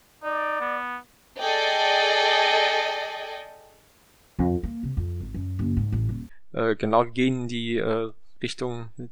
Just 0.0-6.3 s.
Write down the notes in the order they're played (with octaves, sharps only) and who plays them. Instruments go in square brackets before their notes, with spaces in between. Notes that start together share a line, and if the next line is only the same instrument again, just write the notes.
[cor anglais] D#4 [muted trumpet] D5
[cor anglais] B3
[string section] G#4 A4 D5 D#5 G5
[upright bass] F2
A#3
C3
F2
G#1
F#2
F#1
G#2
A1
D#1